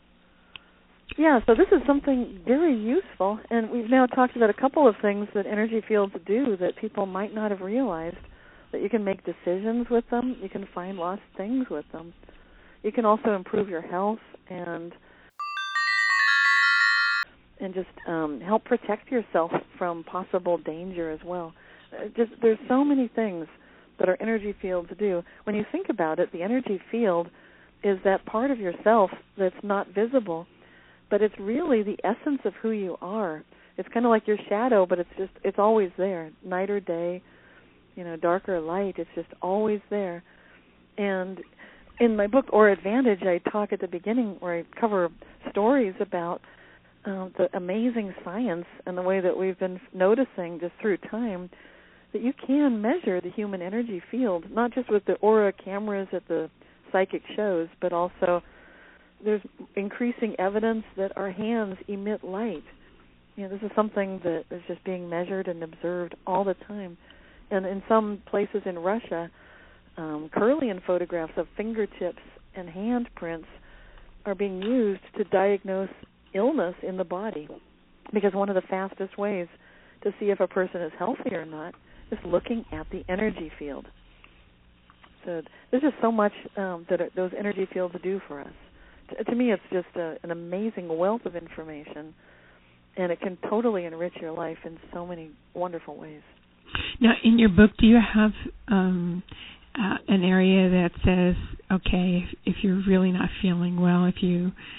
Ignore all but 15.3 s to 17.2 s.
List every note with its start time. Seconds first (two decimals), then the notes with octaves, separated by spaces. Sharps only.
15.39 D6
15.57 G6
15.75 D6 A#6
15.87 B6
15.93 G6
15.98 A#6
16.10 C#6 A#6
16.19 A6
16.28 F6 G#6
16.36 A6
16.45 C#6 B6
16.57 A#6
16.63 F6
16.68 A6
16.80 C#6 A#6
16.98 F6